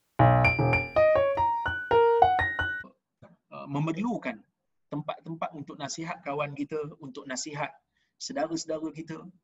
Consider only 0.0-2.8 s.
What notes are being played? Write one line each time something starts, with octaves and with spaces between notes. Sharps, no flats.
B1
D7
E1
D7
D#5
C#5
A#5
F#6
A#4
F#5
A#6
F#6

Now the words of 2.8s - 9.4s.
uh, memerlukan tempat-tempat untuk nasihat kawan kita, untuk nasihat sedara-sedara kita